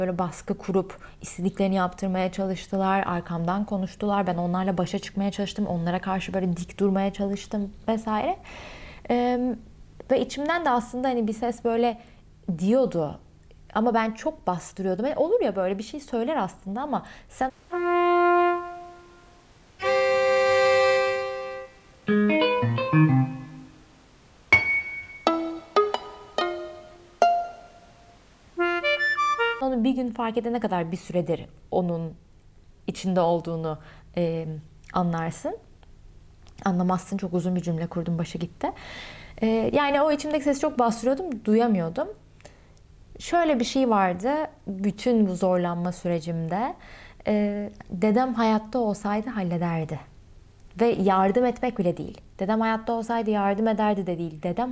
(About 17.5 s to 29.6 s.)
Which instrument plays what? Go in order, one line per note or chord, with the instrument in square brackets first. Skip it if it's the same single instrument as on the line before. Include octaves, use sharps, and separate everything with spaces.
[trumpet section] F4
[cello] G4 C5
[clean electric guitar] G#3
D#4
B4
A#2
C5
D#3
C3
[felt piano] C#7
[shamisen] E4
G#4
B5
F4 D#5
F5
[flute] F4
D5
A6
D6
A#4